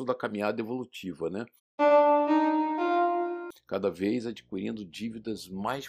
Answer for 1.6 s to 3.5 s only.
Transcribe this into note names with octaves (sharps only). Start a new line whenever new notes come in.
D4
D#4
F4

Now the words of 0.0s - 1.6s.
da caminhada evolutiva, né?